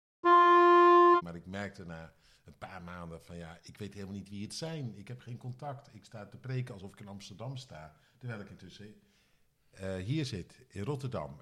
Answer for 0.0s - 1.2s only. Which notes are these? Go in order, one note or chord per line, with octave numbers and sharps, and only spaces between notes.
F4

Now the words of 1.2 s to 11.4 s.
Maar ik merkte na een paar maanden van ja, ik weet helemaal niet wie het zijn. Ik heb geen contact. Ik sta te preken alsof ik in Amsterdam sta. Terwijl ik intussen eh, hier zit, in Rotterdam.